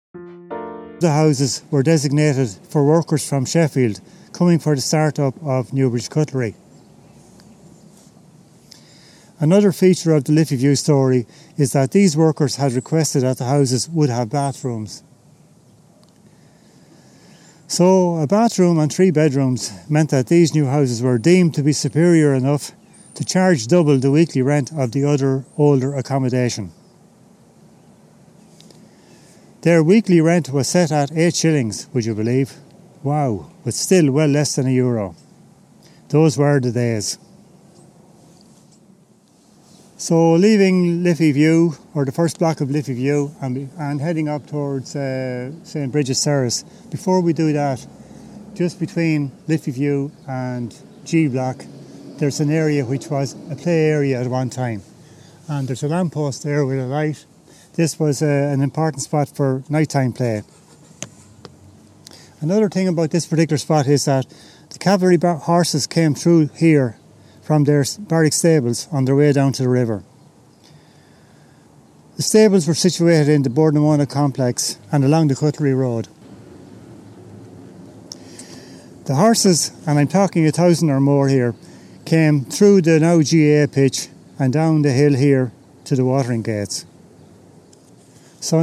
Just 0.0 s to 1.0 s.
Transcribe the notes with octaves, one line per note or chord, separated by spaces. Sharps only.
F3
A3 D4 F4 A#4